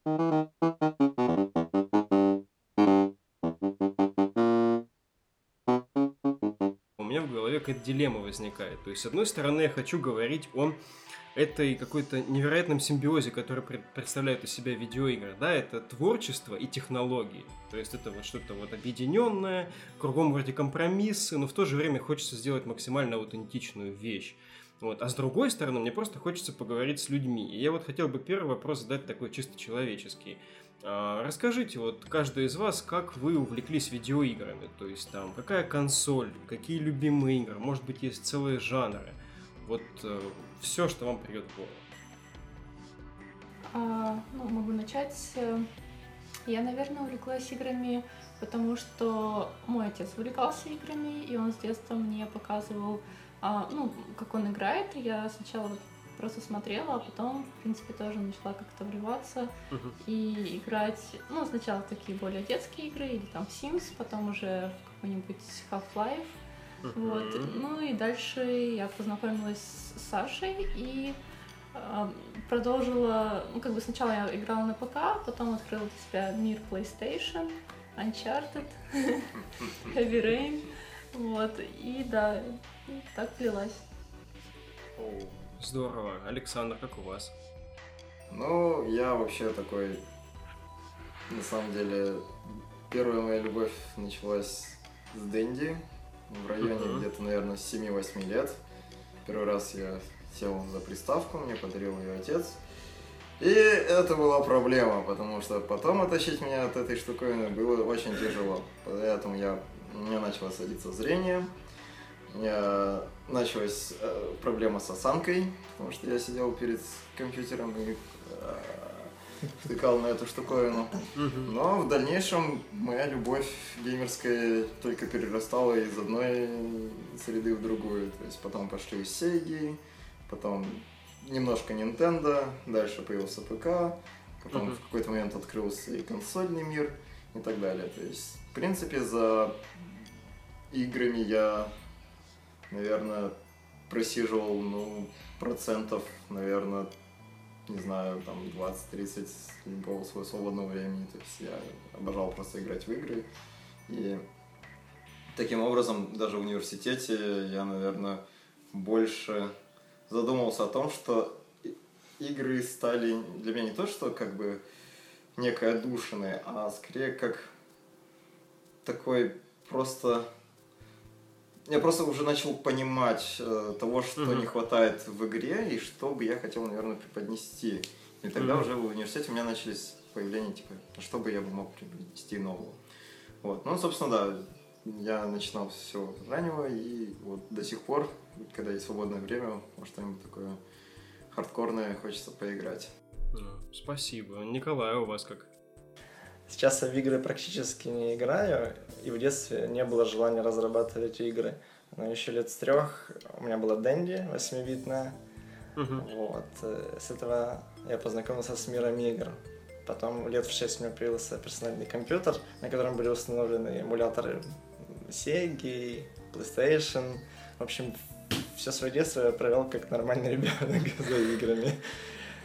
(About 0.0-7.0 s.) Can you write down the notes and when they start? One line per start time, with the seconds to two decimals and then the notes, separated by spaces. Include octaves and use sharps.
0.06 D#3
0.18 E3
0.31 D#3
0.62 E3
0.81 D#3
1.00 C#3
1.18 B2
1.28 E2
1.36 G2
1.55 E2
1.74 G2
1.93 G#2
2.11 G2
2.77 G#2
2.86 G2
3.43 E2
3.62 G2
3.80 G2
3.98 G2
4.17 G2
4.36 A#2
5.67 B2
5.95 C#3
6.24 C#3
6.42 G#2
6.60 G2